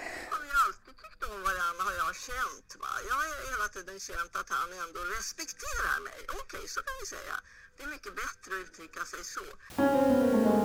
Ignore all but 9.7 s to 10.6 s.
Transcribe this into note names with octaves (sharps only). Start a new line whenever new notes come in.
C#4
C4
B3
A#3
A3
G#3